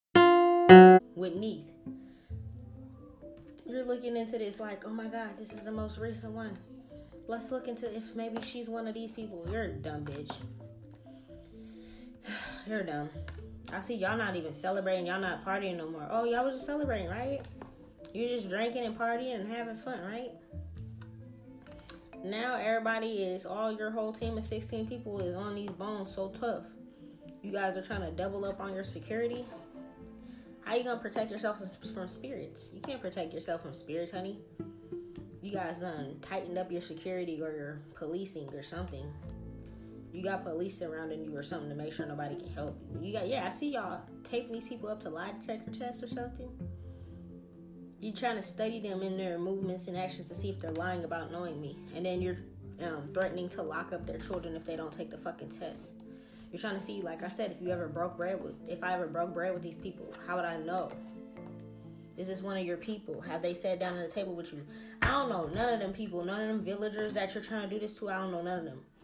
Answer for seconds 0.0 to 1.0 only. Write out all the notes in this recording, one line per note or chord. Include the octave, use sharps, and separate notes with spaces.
F4
F#3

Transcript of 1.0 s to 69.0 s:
with Neith, you're looking into this like, oh my god, this is the most recent one. Let's look into if maybe she's one of these people. You're a dumb bitch. You're dumb. I see y'all not even celebrating. Y'all not partying no more. Oh, y'all was just celebrating, right? You're just drinking and partying and having fun, right? Now everybody is, all your whole team of 16 people is on these bones so tough. You guys are trying to double up on your security. How you gonna protect yourself from spirits? You can't protect yourself from spirits, honey you guys done tightened up your security or your policing or something. You got police surrounding you or something to make sure nobody can help you. You got yeah, I see y'all taping these people up to lie detector tests or something. You trying to study them in their movements and actions to see if they're lying about knowing me, and then you're um, threatening to lock up their children if they don't take the fucking test. You're trying to see, like I said, if you ever broke bread with, if I ever broke bread with these people, how would I know? Is this one of your people? Have they sat down at the table with you? I don't know. None of them people, none of them villagers that you're trying to do this to, I don't know none of them.